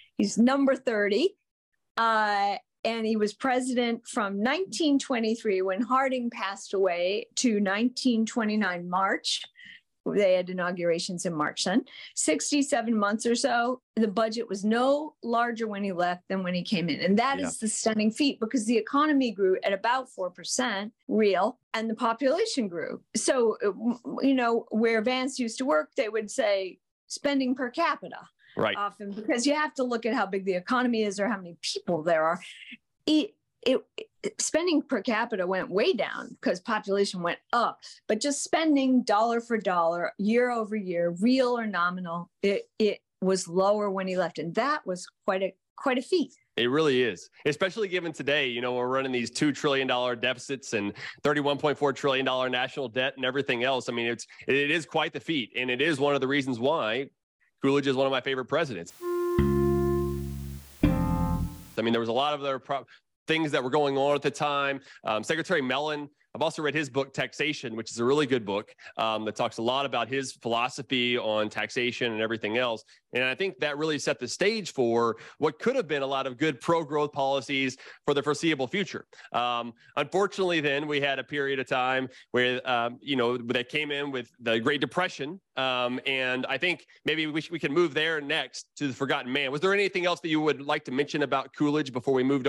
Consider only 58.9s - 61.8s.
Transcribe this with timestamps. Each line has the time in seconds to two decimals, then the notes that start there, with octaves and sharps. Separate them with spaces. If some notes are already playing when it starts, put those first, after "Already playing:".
59.02 F4
59.38 C#2
60.83 E1 D2 F3 C4 D4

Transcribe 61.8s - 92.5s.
I mean, there was a lot of other pro- things that were going on at the time. Um, Secretary Mellon, I've also read his book, Taxation, which is a really good book um, that talks a lot about his philosophy on taxation and everything else. And I think that really set the stage for what could have been a lot of good pro growth policies for the foreseeable future. Um, unfortunately, then we had a period of time where, um, you know, they came in with the Great Depression. Um, and I think maybe we, sh- we can move there next to the Forgotten Man. Was there anything else that you would like to mention about Coolidge before we moved